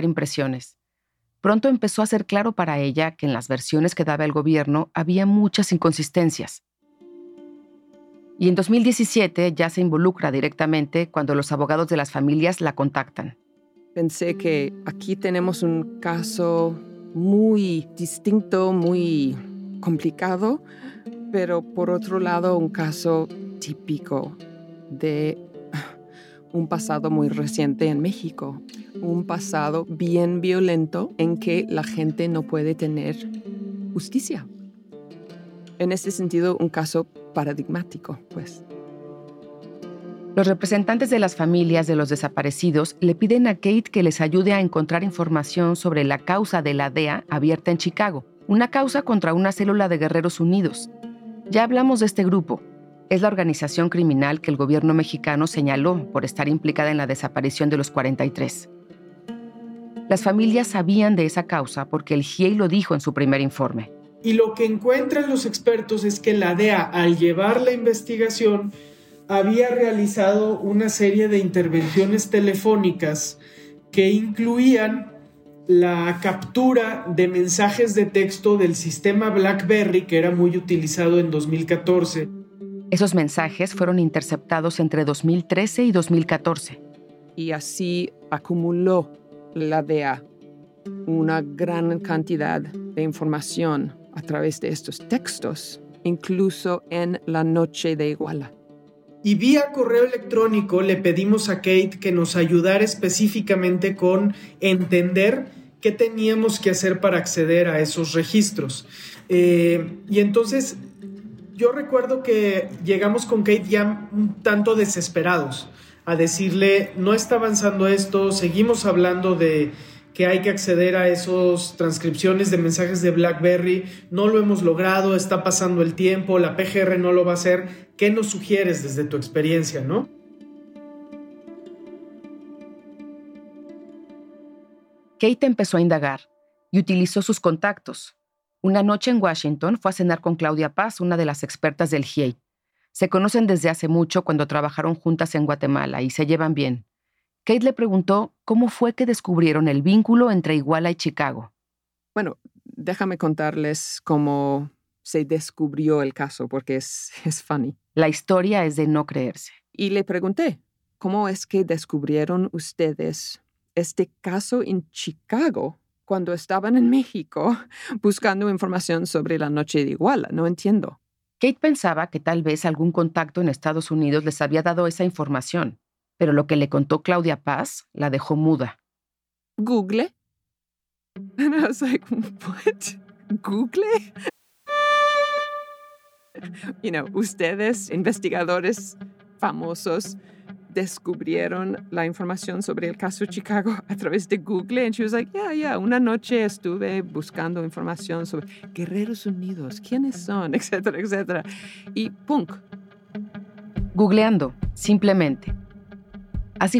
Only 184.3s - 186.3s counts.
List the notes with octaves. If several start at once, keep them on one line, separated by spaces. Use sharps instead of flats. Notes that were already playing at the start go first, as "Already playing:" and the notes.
D5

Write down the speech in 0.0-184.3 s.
impresiones. pronto empezó a ser claro para ella que en las versiones que daba el gobierno había muchas inconsistencias. Y en 2017 ya se involucra directamente cuando los abogados de las familias la contactan. Pensé que aquí tenemos un caso muy distinto, muy complicado, pero por otro lado un caso típico de un pasado muy reciente en México, un pasado bien violento en que la gente no puede tener justicia. En este sentido, un caso paradigmático, pues. Los representantes de las familias de los desaparecidos le piden a Kate que les ayude a encontrar información sobre la causa de la DEA abierta en Chicago, una causa contra una célula de Guerreros Unidos. Ya hablamos de este grupo, es la organización criminal que el gobierno mexicano señaló por estar implicada en la desaparición de los 43. Las familias sabían de esa causa porque el GIEI lo dijo en su primer informe. Y lo que encuentran los expertos es que la DEA, al llevar la investigación, había realizado una serie de intervenciones telefónicas que incluían la captura de mensajes de texto del sistema BlackBerry, que era muy utilizado en 2014 esos mensajes fueron interceptados entre 2013 y 2014. Y así acumuló la DEA una gran cantidad de información a través de estos textos, incluso en la noche de Iguala. Y vía correo electrónico le pedimos a Kate que nos ayudara específicamente con entender qué teníamos que hacer para acceder a esos registros. Eh, y entonces yo recuerdo que llegamos con Kate ya un tanto desesperados a decirle, no está avanzando esto, seguimos hablando de que hay que acceder a esas transcripciones de mensajes de BlackBerry, no lo hemos logrado, está pasando el tiempo, la PGR no lo va a hacer, ¿qué nos sugieres desde tu experiencia, no? Kate empezó a indagar y utilizó sus contactos, una noche en Washington fue a cenar con Claudia Paz, una de las expertas del GIEI. Se conocen desde hace mucho cuando trabajaron juntas en Guatemala y se llevan bien. Kate le preguntó cómo fue que descubrieron el vínculo entre Iguala y Chicago. Bueno, déjame contarles cómo se descubrió el caso, porque es, es funny. La historia es de no creerse. Y le pregunté, ¿cómo es que descubrieron ustedes este caso en Chicago cuando estaban en México buscando información sobre la noche de Iguala. No entiendo. Kate pensaba que tal vez algún contacto en Estados Unidos les había dado esa información, pero lo que le contó Claudia Paz la dejó muda. Google. And I was like, what? Google?